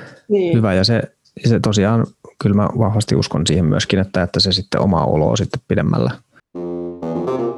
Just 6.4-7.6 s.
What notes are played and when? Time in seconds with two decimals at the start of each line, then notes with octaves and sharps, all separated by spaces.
6.55 F2
7.02 E2
7.15 F2
7.27 C3
7.38 A#2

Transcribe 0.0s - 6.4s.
Niin. hyvä. Ja se, se tosiaan kyllä mä vahvasti uskon siihen myöskin, että, että se sitten oma oloa sitten pidemmällä,